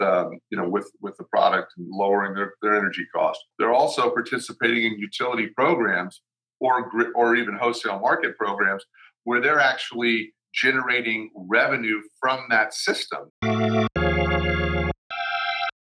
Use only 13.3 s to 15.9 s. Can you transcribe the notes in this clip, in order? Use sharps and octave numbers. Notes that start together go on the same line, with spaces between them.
A2 A3 F#4 E5 F5 D6
D#2 F3 G#4 C#5 F5
F5 G5 E6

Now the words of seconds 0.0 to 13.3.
um, you know with with the product and lowering their, their energy cost. They're also participating in utility programs or or even wholesale market programs where they're actually generating revenue from that system